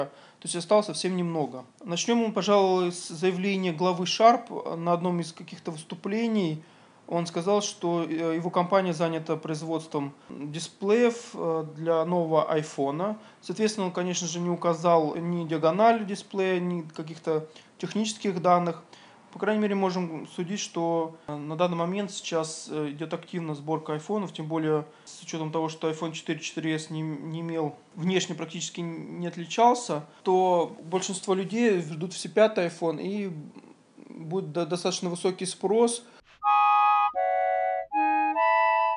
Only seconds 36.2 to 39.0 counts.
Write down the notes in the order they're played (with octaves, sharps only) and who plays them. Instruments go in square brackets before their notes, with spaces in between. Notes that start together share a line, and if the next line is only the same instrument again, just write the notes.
[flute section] G#5 B5 C#6 D#6
C#5 E5 F#5
D#4 G#5
E5 A5 B5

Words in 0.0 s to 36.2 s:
То есть осталось совсем немного. Начнем мы, пожалуй, с заявления главы Sharp на одном из каких-то выступлений– он сказал, что э, его компания занята производством дисплеев э, для нового айфона. Соответственно, он, конечно же, не указал ни диагональ дисплея, ни каких-то технических данных. По крайней мере, можем судить, что э, на данный момент сейчас идет активная сборка айфонов, тем более с учетом того, что iPhone 4 4s не, не имел, внешне практически не отличался, то большинство людей ждут все пятый iPhone и будет достаточно высокий спрос–